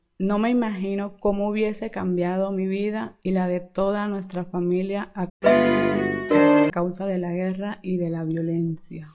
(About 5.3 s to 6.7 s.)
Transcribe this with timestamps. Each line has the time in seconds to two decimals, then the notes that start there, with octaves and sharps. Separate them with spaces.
5.44 G1 G#3 B3 F4 B4 E5
5.97 F#4
6.31 D#3 D4 A#4 C5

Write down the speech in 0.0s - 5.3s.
no me imagino cómo hubiese cambiado mi vida y la de toda nuestra familia a